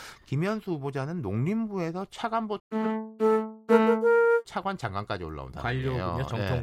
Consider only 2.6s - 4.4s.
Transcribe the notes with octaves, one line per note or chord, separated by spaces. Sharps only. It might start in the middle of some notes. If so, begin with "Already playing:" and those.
A3
A3 A4
A3 A#4
A#4
A#4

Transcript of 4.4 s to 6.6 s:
차관 장관까지 올라온 사람이에요. 관료군요. 정통